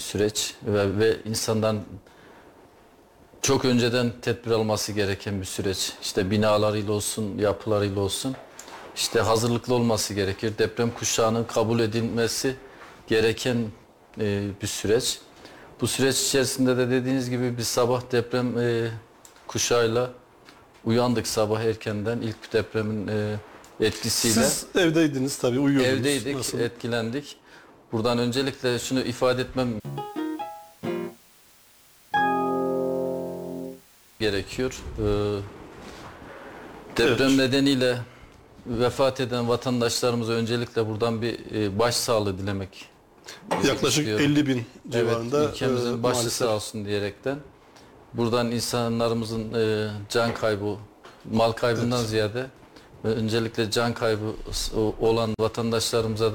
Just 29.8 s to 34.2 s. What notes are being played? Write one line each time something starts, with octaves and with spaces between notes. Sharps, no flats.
C#2
G#4
D#4 F4 A#4
E5 G#5
F2 A#2 F3 G3 F4
F2 C3 G#5 D#6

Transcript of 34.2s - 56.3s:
gerekiyor. Ee, deprem evet. nedeniyle vefat eden vatandaşlarımıza öncelikle buradan bir e, başsağlığı dilemek Yaklaşık istiyorum. 50 bin civarında. Evet, ülkemizin e, başı sağ olsun diyerekten. Buradan insanlarımızın e, can kaybı, mal kaybından evet. ziyade öncelikle can kaybı olan vatandaşlarımıza